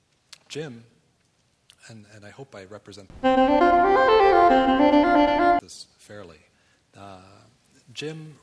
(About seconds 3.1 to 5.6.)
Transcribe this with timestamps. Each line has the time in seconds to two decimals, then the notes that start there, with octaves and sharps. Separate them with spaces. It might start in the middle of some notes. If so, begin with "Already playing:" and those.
3.24 C4
3.37 C4
3.48 D4
3.60 F4
3.72 F4
3.84 G4
3.96 C5
4.08 A4
4.20 G4
4.32 F4
4.50 C4
4.67 C4
4.79 D4
4.92 D4
5.04 F4
5.16 D4
5.27 D4
5.39 F4